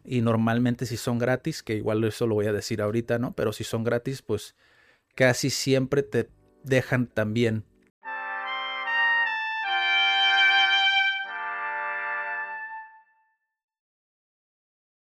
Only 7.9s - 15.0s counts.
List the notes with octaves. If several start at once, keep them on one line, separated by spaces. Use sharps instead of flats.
G3 C4 G4 A5
C6
A#5
A5
A#3 F4 G5
G3 A#3 D4 A5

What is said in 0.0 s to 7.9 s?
Y normalmente si son gratis, que igual eso lo voy a decir ahorita, ¿no? Pero si son gratis, pues casi siempre te dejan también